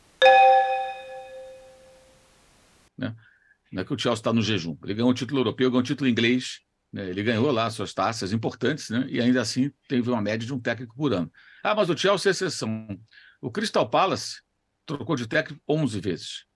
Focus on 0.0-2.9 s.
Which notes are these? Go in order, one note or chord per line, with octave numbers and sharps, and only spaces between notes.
C5 G5